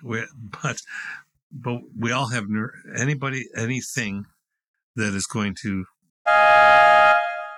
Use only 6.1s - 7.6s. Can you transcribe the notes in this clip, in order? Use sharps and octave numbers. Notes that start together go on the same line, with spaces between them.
D#5 F5 G#5